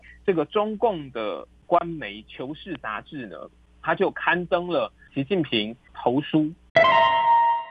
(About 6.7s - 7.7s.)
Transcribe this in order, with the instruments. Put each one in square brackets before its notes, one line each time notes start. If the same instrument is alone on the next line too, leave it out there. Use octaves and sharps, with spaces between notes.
[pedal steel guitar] E5
C6
A#5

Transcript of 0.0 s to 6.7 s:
这个中共的官媒《求是》杂志呢，他就刊登了习近平投书，